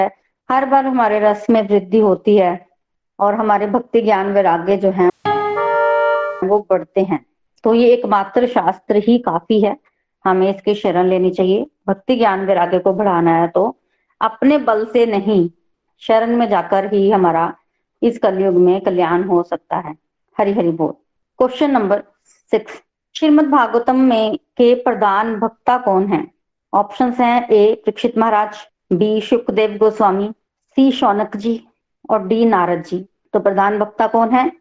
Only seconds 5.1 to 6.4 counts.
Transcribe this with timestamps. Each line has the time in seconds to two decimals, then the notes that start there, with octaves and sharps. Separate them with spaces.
5.25 G#4
5.56 A#4 D5